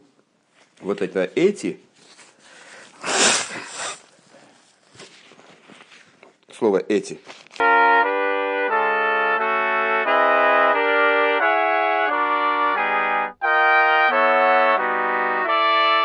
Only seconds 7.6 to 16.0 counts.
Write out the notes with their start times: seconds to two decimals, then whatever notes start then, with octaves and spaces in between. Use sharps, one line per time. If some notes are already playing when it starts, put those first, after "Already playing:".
Already playing: C#4 F4 A#4
8.02 D4 G4 B4
8.70 G#3 C#4 F4 A4
9.38 A3 C#4 F#4 A4
10.05 C4 E4 G#4 B4 D#5
10.72 D4 G4 A#4 D5
11.40 E4 G#4 C#5 F#5
12.07 D4 F#4 A#4 D5
12.75 G3 B3 D#4 G#4
13.43 F4 A#4 D#5 G5
14.09 B3 E4 A4 C#5 F#5
14.77 G3 B3 D#4 F#4
15.44 E4 A4 D5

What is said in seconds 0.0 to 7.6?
вот это эти, слово эти